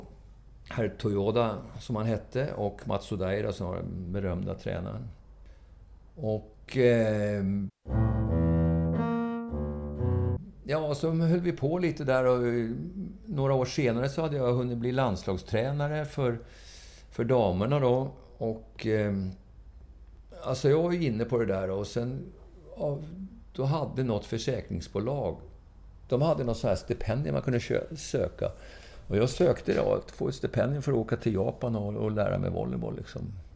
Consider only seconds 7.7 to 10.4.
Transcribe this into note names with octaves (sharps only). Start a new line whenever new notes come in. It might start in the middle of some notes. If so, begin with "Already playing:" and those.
C2 A2
E2
A#3
D2
F#2 B2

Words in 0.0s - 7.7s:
Herr Toyoda, som han hette, och Mats Odaira som var den berömda tränaren. Och eh,